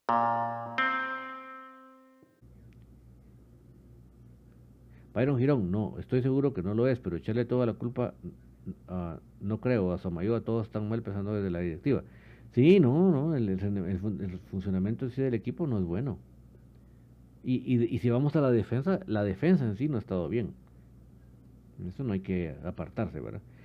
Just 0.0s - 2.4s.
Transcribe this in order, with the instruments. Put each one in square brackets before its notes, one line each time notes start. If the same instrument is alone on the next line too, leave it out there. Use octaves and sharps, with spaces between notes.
[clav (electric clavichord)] A#2
C4